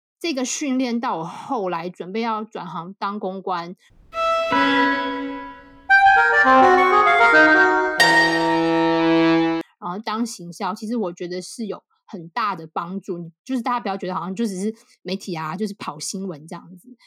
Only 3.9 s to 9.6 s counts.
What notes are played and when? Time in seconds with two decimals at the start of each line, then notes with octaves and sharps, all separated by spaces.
4.14 E5
4.52 C#4 B4
5.90 G5
6.05 G#5
6.17 A#4
6.33 D5
6.45 C4
6.62 F#4
6.77 C#6
6.92 G#4
7.06 F5
7.19 A#4
7.33 D#4
7.54 F#4
8.00 E3 A#5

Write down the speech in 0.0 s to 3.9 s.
这个训练到我后来准备要转行当公关，